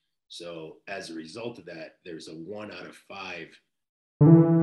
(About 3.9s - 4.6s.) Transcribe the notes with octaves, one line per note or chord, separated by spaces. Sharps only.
D3
E3